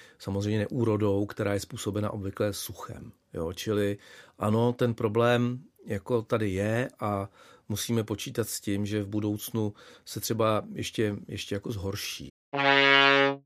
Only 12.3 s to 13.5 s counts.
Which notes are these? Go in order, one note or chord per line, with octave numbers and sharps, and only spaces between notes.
C#3